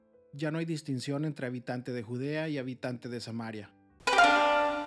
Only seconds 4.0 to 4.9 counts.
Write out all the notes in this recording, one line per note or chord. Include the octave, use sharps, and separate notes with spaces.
B4
G4
F5
D4